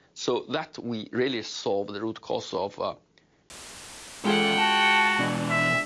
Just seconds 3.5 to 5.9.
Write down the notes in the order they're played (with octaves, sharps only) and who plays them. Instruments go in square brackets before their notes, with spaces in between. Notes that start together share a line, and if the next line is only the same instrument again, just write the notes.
[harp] G#3 F4 G#4 [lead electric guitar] C#4 A4 [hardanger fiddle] F#5 G5
[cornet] F#4 [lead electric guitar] A5
[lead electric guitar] B2 E3 [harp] D4
[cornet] E5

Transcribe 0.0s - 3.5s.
So that we really solve the root cause of uh,